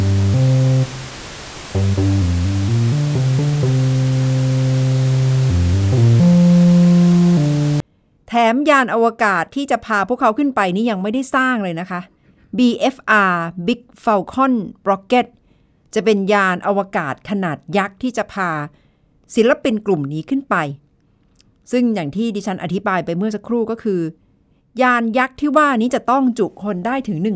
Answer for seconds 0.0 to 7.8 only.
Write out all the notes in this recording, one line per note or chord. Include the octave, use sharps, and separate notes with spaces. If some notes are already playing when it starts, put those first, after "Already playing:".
Already playing: G2
C3
G2
G2
F2
G2
A#2
D3
C3
D3
C3
F2
G2
C3
A#2
F3
D3